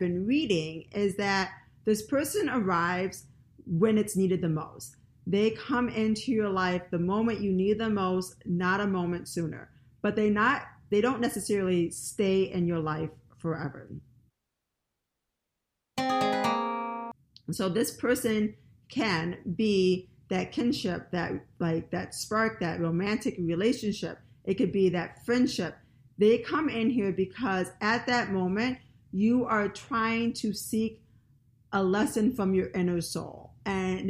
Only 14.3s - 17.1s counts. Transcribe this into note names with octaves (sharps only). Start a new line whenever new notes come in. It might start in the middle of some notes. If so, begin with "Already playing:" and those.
C4
G#4
G#3
B4
A#3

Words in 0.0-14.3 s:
been reading, is that this person arrives when it's needed the most. They come into your life the moment you need them most, not a moment sooner. But they not they don't necessarily stay in your life forever.